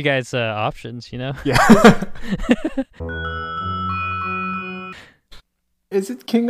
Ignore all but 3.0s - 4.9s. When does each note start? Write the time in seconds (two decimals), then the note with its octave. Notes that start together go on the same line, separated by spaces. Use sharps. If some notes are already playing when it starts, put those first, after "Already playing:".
Already playing: E2
3.09 F#6
3.25 E6
3.57 F#2 E6
3.89 C#6
4.21 F#3 C#6
4.54 F#3 E6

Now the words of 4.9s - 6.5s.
is it King